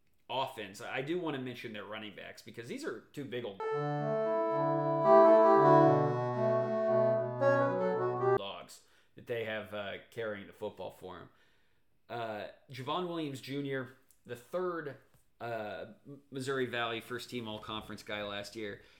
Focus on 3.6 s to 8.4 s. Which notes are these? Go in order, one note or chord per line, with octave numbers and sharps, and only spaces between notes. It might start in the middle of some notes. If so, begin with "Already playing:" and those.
Already playing: A4
D3
A3
E4
D3
E4
A3 G4
A4
E4
G4
D3
F#4
B2
B2
A3
A3
B2
B2
C#4 C#5
B4
F#3
A4
B2
F#4
B2 G4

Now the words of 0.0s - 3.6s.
offense, I do want to mention their running backs because these are two big old